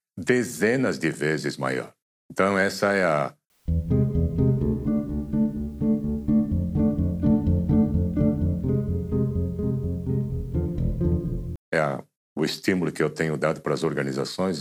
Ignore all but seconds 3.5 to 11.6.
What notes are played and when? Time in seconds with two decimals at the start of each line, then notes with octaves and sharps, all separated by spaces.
3.68 E2
3.90 C3 G#3
4.15 E2
4.38 C3 G#3
4.61 D2
4.85 D3 A3 D4
5.09 D2
5.33 D3 A3 D4
5.56 D2
5.81 D3 A3 D4
6.04 D2
6.28 D3 A3 D4
6.51 F2
6.75 D3 A3 D4
6.98 F2
7.23 D3 A3 D4
7.47 F2
7.69 D3 A3 D4
7.94 F2
8.17 D3 A3 D4
8.41 F2
8.64 C3
8.69 G#3
8.88 F2
9.12 C3 G#3
9.35 F2
9.59 C3 G#3
9.83 F2
10.07 C3 G#3
10.30 E1
10.54 E2 D3 F3
10.78 E1
11.01 E2 D3 F3
11.25 E1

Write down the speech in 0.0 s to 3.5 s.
dezenas de vezes maior. Então, essa é, a,